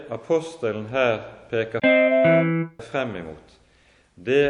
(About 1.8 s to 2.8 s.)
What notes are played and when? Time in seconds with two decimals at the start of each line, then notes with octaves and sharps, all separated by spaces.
1.83 C4 D#5
2.10 E5
2.25 E3